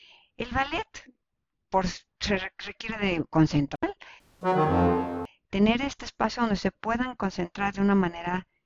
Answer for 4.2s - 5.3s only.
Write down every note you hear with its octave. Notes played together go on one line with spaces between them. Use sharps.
F#3
D#3
F2